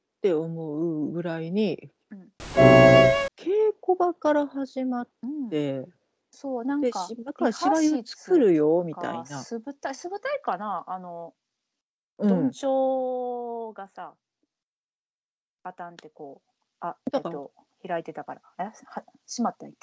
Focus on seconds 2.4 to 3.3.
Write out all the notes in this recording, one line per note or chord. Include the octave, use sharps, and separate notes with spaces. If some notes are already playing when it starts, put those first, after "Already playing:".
B1 C3 C#5 E5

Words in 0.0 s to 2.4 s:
て思うぐらいに、うん。